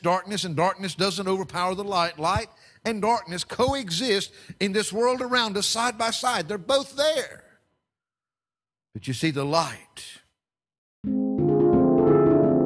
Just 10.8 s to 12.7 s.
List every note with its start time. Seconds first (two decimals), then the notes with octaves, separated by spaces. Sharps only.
11.04 G#3 C4
11.38 D3 F4
11.49 G#4
11.60 D4 F4
11.73 F3 A3 C4
11.98 A4
12.07 D3 E4 G#4
12.26 E4
12.30 D4 F4
12.42 F3 A3 C4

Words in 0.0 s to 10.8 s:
darkness, and darkness doesn't overpower the light. Light and darkness coexist in this world around us side by side. They're both there. But you see, the light